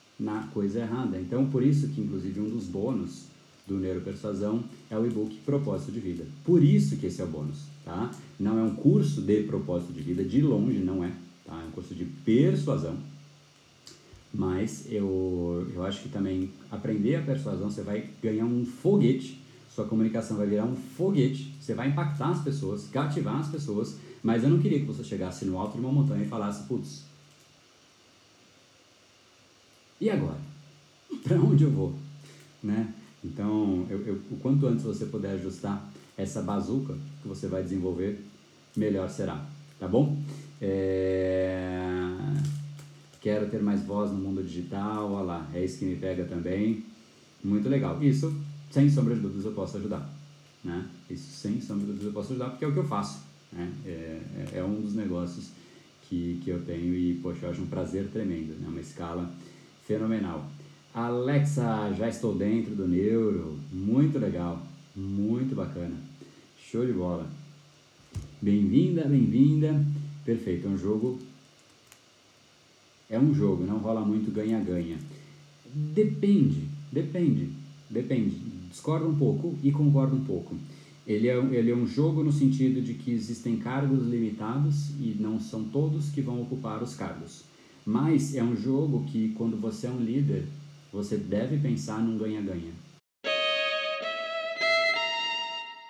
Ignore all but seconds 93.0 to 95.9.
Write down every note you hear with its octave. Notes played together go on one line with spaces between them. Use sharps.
C#5 D#5
E5
E5 C7
A#5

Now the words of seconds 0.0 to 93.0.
na coisa errada. Então, por isso que, inclusive, um dos bônus do Neuropersuasão é o e-book Propósito de Vida. Por isso que esse é o bônus, tá? Não é um curso de propósito de vida, de longe não é, tá? É um curso de persuasão. Mas eu, eu acho que também aprender a persuasão, você vai ganhar um foguete, sua comunicação vai virar um foguete, você vai impactar as pessoas, cativar as pessoas, mas eu não queria que você chegasse no alto de uma montanha e falasse, putz, e agora? Para onde eu vou? Né? Então, eu, eu, o quanto antes você puder ajustar essa bazuca que você vai desenvolver, melhor será. Tá bom? É... Quero ter mais voz no mundo digital, olha lá, é isso que me pega também. Muito legal. Isso, sem sombra de dúvidas, eu posso ajudar. Né? Isso, sem sombra de dúvidas, eu posso ajudar, porque é o que eu faço. Né? É, é, é um dos negócios que, que eu tenho e, poxa, eu acho um prazer tremendo. Né? Uma escala fenomenal. Alexa, já estou dentro do Neuro. Muito legal, muito bacana. Show de bola. Bem-vinda, bem-vinda. Perfeito, é um jogo. É um jogo, não rola muito ganha-ganha. Depende, depende, depende. Discordo um pouco e concordo um pouco. Ele é, ele é um jogo no sentido de que existem cargos limitados e não são todos que vão ocupar os cargos. Mas é um jogo que, quando você é um líder, você deve pensar num ganha-ganha.